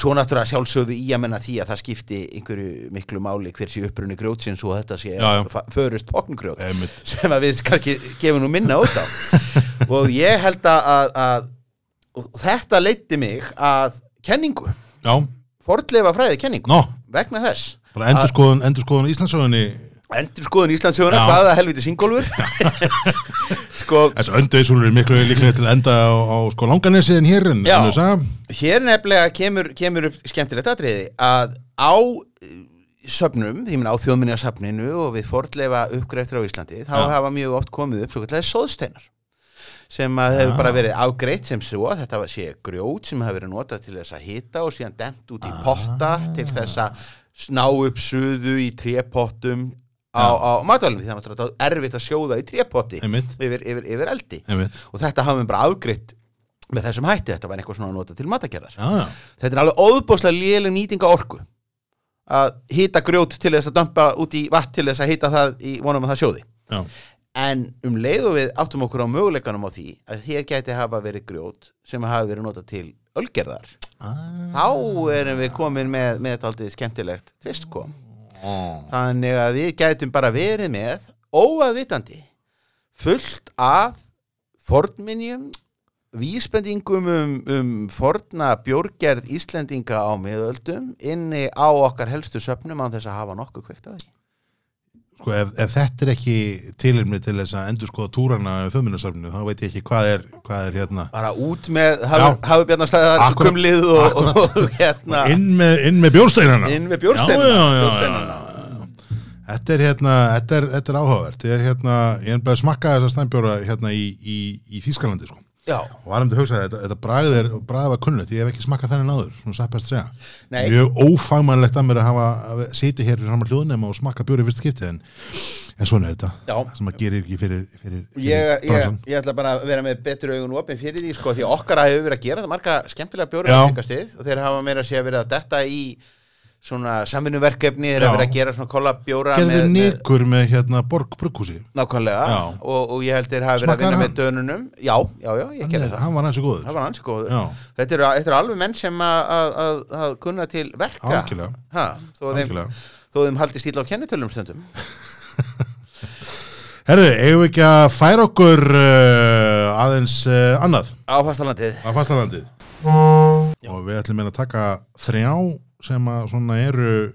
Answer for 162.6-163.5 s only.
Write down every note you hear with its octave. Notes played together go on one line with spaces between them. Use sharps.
D#3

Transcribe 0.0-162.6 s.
svo náttúrulega sjálfsögðu í að menna því að það skipti einhverju miklu máli hver sé upprunni grjótsins og þetta sé Já, já. förust pokngrjót sem að við kannski gefum nú minna út á. Og ég held að, að, að þetta leiddi mig að kenningu, já, fordleifa fræði kenningu. Nó, vegna þess bara endur skoðun endur skoðun Íslandsögunni endur skoðun Íslandsöguna, Já. hvaða helviti singólfur sko, þessu önduðisúlur er miklu líklega til að enda á, á sko langanesi en hér en Já. en þess að hér nefnilega kemur, kemur upp skemmtilegt atriði að á eh, söfnum, því minna á þjóðminniasafninu og við fordleifa uppgreiftir á Íslandi þá hafa mjög oft komið upp svo kallega sóðsteinar sem að hefur bara verið afgreitt sem svo að þetta sé grjót sem hefur verið notað til þess að hita og síðan demt út í potta til þess að sná upp suðu í trépottum á, á matvælum því þannig að þetta er erfitt að sjóða í trépotti yfir, yfir, yfir eldi. Einmitt, og þetta hafum við bara afgreitt með þessum hætti, þetta var eitthvað svona að nota til matagerðar þetta er alveg óðbóðslega léleg nýtinga orku að hita grjót til þess að dömpa út í vatn til þess að hita það í vonum að það sjóði. Já, en um leið og við áttum okkur á möguleikanum á því að þér gæti hafa verið grjót sem hafi verið notað til ölgerðar ah. þá erum við komin með, með þetta aldrei skemmtilegt tvist kom þannig að við gætum bara verið með óaðvitandi fullt af fornminjum vísbendingum um, um forna bjórgerð Íslendinga á miðöldum inni á okkar helstu söpnum á þess að hafa nokkuð kveikt að því Sko ef, ef þetta er ekki tilirmi til þess að endur skoða túrana á þjóðminnarsafninu þá veit ég ekki hvað er, hvað er hérna. Bara út með hafi bjarnastæðar Akkurat. kumlið og, og, og hérna. Inn með, inn með bjórsteinana. Inn með já. Þetta er hérna, þetta er, þetta er áhugavert. Ég er hérna, ég er bara að smakka þessa stænbjóra hérna í, í, í Þýskalandi sko já, og varum til að hugsa þetta, þetta bragð er bragð var kunnlegt, ég hef ekki smakkað þennan áður svona sappast segja, Nei. mjög ófagmannlegt að mér að hafa að sitja hér í saman hljóðnema og smakka bjóri fyrst skipti en, en svona er þetta, Já. sem að gerir ekki fyrir, fyrir, fyrir ég, ég, bransann. ég ætla bara að vera með betur augun opin fyrir því sko, því okkar hefur verið að gera það marga skemmtilega bjóri Já. á fengastið og þeir hafa meira að sé að verið að detta í svona samvinnuverkefni þeir hafa verið að gera svona kollabjóra gerði með, með með hérna Borg Brugghúsi. Nákvæmlega. Og, og ég held þeir hafa verið að vinna hann? með dönunum. Já, já, já, ég gerði það. hann var næstu góður. Var ansi góður. Þetta eru, eru alveg menn sem að, að, að, að kunna til verka. Ha, þó, að þeim, að þeim haldi stíl á kennitölum stundum. Herðu, eigum við ekki að færa okkur uh, aðeins uh, annað? Á fastalandið. Á fastalandið.